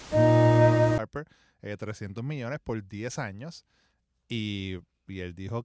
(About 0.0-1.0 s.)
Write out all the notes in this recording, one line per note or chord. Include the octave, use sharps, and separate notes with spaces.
A#2 D#4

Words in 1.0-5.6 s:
Harper eh, 300 millones por 10 años y, y él dijo